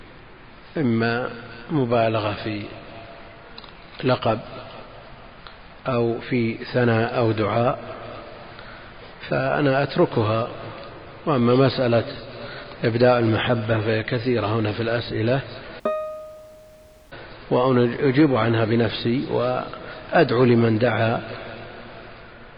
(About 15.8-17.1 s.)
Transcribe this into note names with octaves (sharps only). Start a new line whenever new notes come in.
D#5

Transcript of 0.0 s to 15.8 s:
إما مبالغة في لقب أو في ثناء أو دعاء فأنا أتركها. وأما مسألة إبداء المحبة فهي كثيرة هنا في الأسئلة